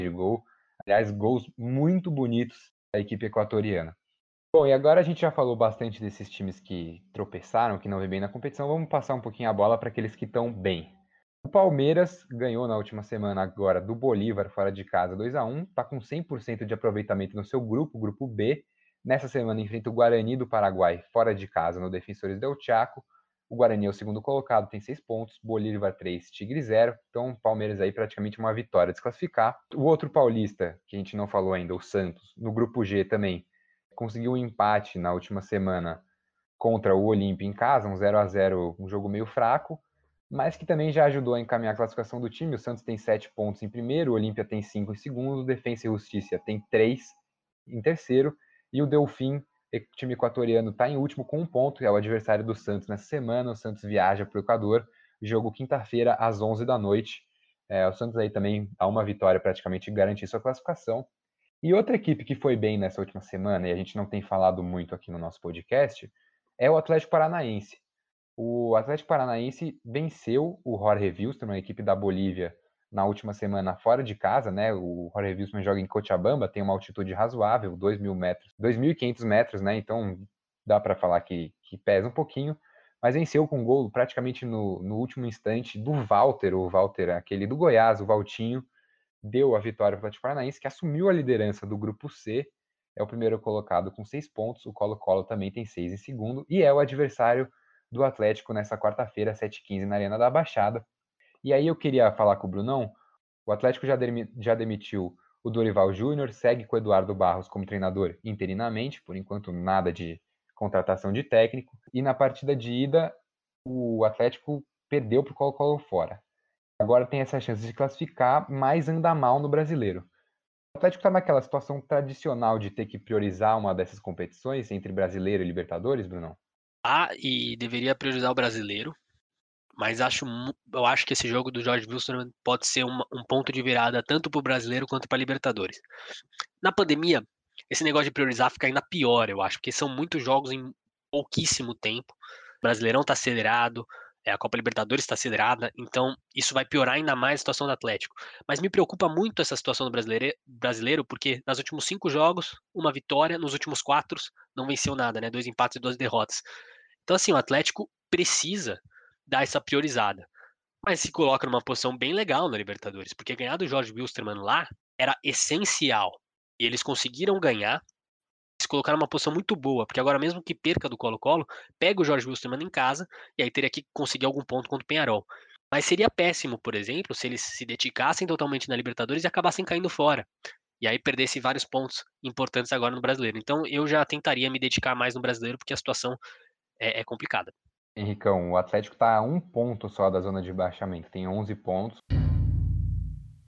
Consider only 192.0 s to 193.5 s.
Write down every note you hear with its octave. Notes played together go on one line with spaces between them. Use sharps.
A1 F2 B2 D3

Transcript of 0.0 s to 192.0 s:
de gol. Aliás, gols muito bonitos da equipe equatoriana. Bom, e agora a gente já falou bastante desses times que tropeçaram, que não vêm bem na competição. Vamos passar um pouquinho a bola para aqueles que estão bem. O Palmeiras ganhou na última semana agora do Bolívar fora de casa 2 a 1 está com 100% de aproveitamento no seu grupo, grupo B. Nessa semana enfrenta o Guarani do Paraguai fora de casa no Defensores del Chaco. O Guarani é o segundo colocado, tem 6 pontos, Bolívar 3, Tigre 0. Então, Palmeiras aí praticamente uma vitória desclassificar. O outro paulista, que a gente não falou ainda, o Santos, no grupo G também, conseguiu um empate na última semana contra o Olímpia em casa, um 0 a 0 um jogo meio fraco, mas que também já ajudou a encaminhar a classificação do time. O Santos tem sete pontos em primeiro, o Olímpia tem cinco em segundo, o Defensa e Justiça tem três em terceiro, e o Delfim, time equatoriano, está em último com um ponto, é o adversário do Santos nessa semana. O Santos viaja para o Equador, jogo quinta-feira às 11 da noite. É, o Santos aí também a uma vitória praticamente garantir sua classificação. E outra equipe que foi bem nessa última semana, e a gente não tem falado muito aqui no nosso podcast, é o Atlético Paranaense. O Atlético Paranaense venceu o Jorge Wilstermann, a equipe da Bolívia, na última semana fora de casa, né? O Jorge Wilson joga em Cochabamba, tem uma altitude razoável, 2 mil metros, 2.500 metros, né? Então dá para falar que, que, pesa um pouquinho, mas venceu com um gol praticamente no, no, último instante do Walter, o Walter, aquele do Goiás, o Valtinho, deu a vitória para o Atlético Paranaense, que assumiu a liderança do grupo C, é o primeiro colocado com seis pontos, o Colo-Colo também tem seis em segundo, e é o adversário do Atlético nessa quarta-feira, 7h15, na Arena da Baixada. E aí eu queria falar com o Brunão. O Atlético já, já demitiu o Dorival Júnior, segue com o Eduardo Barros como treinador interinamente, por enquanto nada de contratação de técnico. E na partida de ida, o Atlético perdeu para o Colo-Colo fora. Agora tem essa chance de classificar, mas anda mal no brasileiro. O Atlético está naquela situação tradicional de ter que priorizar uma dessas competições entre brasileiro e Libertadores, Brunão? Ah, e deveria priorizar o brasileiro, mas acho, eu acho que esse jogo do Jorge Wilson pode ser um, um ponto de virada tanto para o brasileiro quanto para Libertadores. Na pandemia, esse negócio de priorizar fica ainda pior, eu acho, porque são muitos jogos em pouquíssimo tempo. O Brasileirão está acelerado, a Copa Libertadores está acelerada, então isso vai piorar ainda mais a situação do Atlético. Mas me preocupa muito essa situação do brasileiro, brasileiro porque nos últimos cinco jogos, uma vitória, nos últimos quatro, não venceu nada, né? Dois empates e duas derrotas. Então, assim, o Atlético precisa dar essa priorizada. Mas se coloca numa posição bem legal na Libertadores, porque ganhar do Jorge Wilstermann lá era essencial. E eles conseguiram ganhar, colocaram numa posição muito boa, porque agora mesmo que perca do Colo-Colo, pega o Jorge Wilstermann em casa e aí teria que conseguir algum ponto contra o Penharol. Mas seria péssimo, por exemplo, se eles se dedicassem totalmente na Libertadores e acabassem caindo fora. E aí perdesse vários pontos importantes agora no brasileiro. Então eu já tentaria me dedicar mais no brasileiro, porque a situação é, é complicada. Henricão, o Atlético está a um ponto só da zona de baixamento, tem 11 pontos,